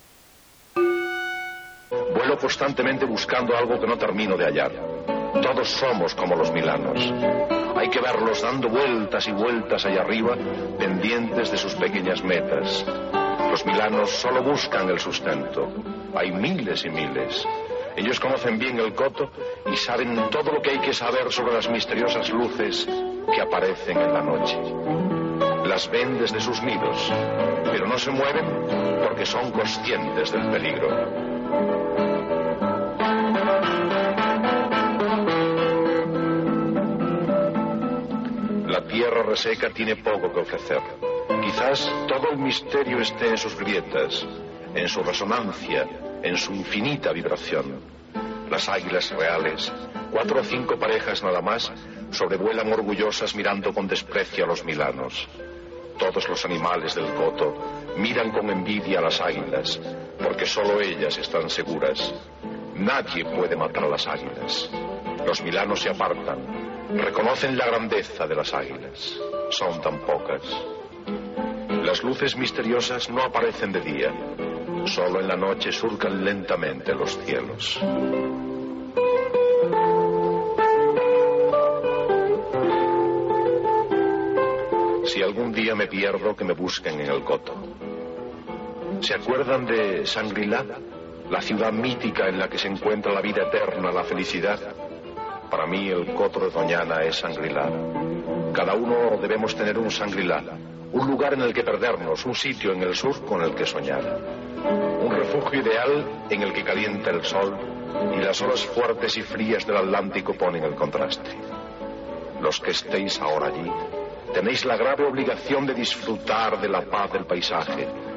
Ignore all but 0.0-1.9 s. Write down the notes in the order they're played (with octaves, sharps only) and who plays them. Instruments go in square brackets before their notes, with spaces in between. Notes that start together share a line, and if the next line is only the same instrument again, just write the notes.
[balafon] F4 [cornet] F#5